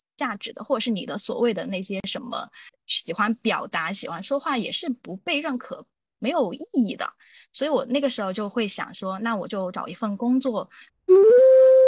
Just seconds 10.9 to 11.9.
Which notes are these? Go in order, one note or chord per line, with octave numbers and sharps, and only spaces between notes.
F#4
G4
A4
B4
C5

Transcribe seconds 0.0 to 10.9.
价值的，或者是你的所谓的那些什么喜欢表达、喜欢说话也是不被认可、没有意义的，所以我那个时候就会想说，那我就找一份工作。